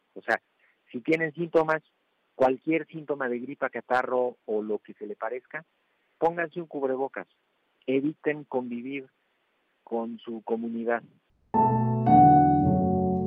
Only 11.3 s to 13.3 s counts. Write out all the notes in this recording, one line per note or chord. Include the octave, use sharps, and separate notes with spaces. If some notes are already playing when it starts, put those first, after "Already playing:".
B2 A3 A5
E2 D3 F#3 A3 F#5
F#2 C#3 F#3 A3